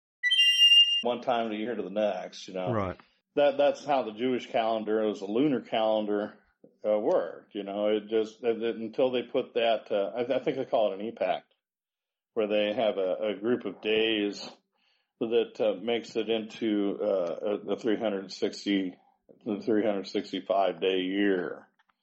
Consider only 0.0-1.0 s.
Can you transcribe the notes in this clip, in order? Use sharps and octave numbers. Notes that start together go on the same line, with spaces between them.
B6
G7
F7